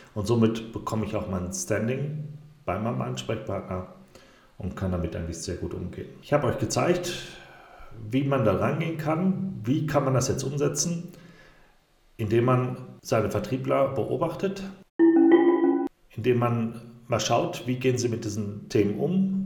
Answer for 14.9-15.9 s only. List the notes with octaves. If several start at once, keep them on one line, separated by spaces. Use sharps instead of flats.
E4
C#4
F4
F4
C#4